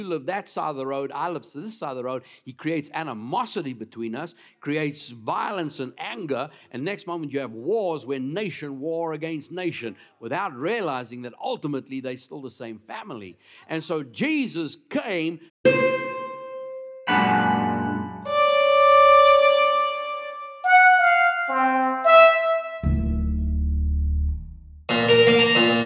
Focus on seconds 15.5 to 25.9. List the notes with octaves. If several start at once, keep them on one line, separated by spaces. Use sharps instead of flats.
C5
F#2 A#2 G#3 D4 F#5 B5
C#5 D5
F#5
F5
C4
E5
D1 D#3
A#2
A#4
A#3
A#5
A#2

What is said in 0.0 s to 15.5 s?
live that side of the road, I live this side of the road. He creates animosity between us, creates violence and anger, and next moment you have wars where nation war against nation without realizing that ultimately they're still the same family. And so Jesus came